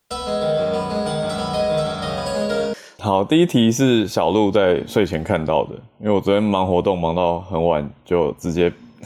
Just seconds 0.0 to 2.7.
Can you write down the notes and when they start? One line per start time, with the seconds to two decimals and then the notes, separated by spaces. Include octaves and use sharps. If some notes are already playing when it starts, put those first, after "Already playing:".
0.11 B3 E5
0.27 G#3
0.42 D#3
0.58 F#2
0.74 B3
0.90 G#3
1.06 D#3 F#5
1.22 F#2
1.29 E5
1.38 B3
1.53 G#3 D#5
1.70 D#3
1.77 E5
1.86 F#2
2.02 C#3 D#5
2.17 B3
2.26 C#5
2.34 G#3
2.49 C#3 A#4